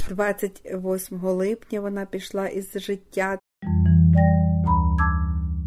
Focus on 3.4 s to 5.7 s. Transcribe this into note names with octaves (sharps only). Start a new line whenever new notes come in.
F2 E3 G3
E3
G3 D5 G5 A#6
D2 A#2 A#5 B5
A5 D6 E6 G#6